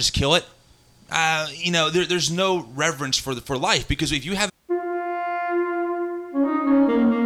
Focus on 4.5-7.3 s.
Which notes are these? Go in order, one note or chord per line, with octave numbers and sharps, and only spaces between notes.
F4
C#4
D#4
C#4
A#3
A#3